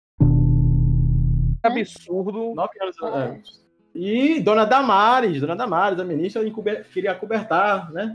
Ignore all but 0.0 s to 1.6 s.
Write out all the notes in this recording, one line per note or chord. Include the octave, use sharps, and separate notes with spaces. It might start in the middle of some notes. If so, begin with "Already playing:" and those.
D#1 B2 D#3 D4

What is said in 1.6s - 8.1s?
absurdo. Nove anos. É. E Dona Damares, Dona Damares, a ministra, queria cobertar, né?